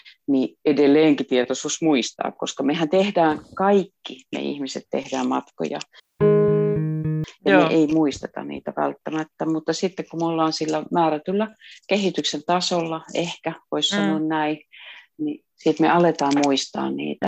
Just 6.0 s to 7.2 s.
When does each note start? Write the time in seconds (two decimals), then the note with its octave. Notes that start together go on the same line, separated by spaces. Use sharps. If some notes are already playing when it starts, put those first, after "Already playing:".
6.20 D#3 G#3
6.48 D#3
6.76 D#3
7.04 D#3